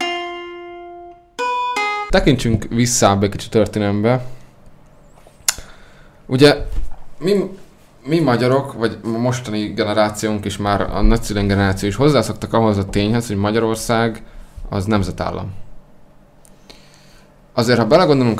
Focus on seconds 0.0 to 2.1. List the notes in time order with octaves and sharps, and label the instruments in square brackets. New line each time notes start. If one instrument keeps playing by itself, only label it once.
[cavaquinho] F4
B4
G#4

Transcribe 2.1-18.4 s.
tekintsünk vissza egy kicsit történelembe. Ugye mi, mi magyarok, vagy a mostani generációnk is már, a nagyszülőnk generáció is hozzászoktak ahhoz a tényhez, hogy Magyarország az nemzetállam. Azért, ha belegondolunk